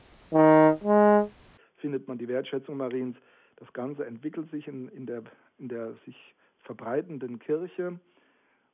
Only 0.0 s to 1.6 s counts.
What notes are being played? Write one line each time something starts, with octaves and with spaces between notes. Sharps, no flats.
D#3
G#3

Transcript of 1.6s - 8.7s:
findet man die Wertschätzung Mariens. Das Ganze entwickelt sich in, in, der, in der sich verbreitenden Kirche.